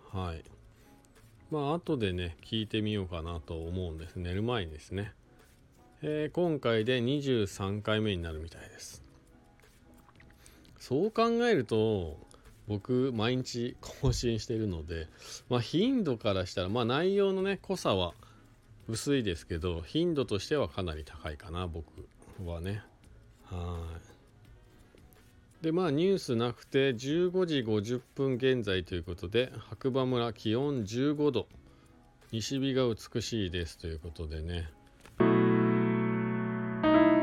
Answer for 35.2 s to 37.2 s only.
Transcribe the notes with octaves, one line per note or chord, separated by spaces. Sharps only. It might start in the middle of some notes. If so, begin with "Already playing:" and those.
Already playing: B2 F#3 A3 E4
D#4
E4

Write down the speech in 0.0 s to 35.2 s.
はい。まあ、後でね、聞いてみようかなと思うんです。寝る前にですね。えー、今回で23回目になるみたいです。そう考えると、僕、毎日更新しているので、まあ、頻度からしたら、まあ、内容のね、濃さは薄いですけど、頻度としてはかなり高いかな、僕はね。はい。でまあニュースなくて15時50分現在ということで白馬村気温15度 西日が美しいですということでね